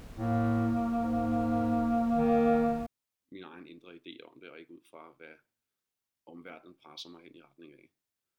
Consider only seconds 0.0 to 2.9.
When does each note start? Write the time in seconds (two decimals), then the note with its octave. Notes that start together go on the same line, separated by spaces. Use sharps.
0.18 A2 A#3
0.95 G#2
2.15 D#3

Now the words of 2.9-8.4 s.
min egen indre idé om det, og ikke ud fra, hvad omverdenen presser mig hen i retning af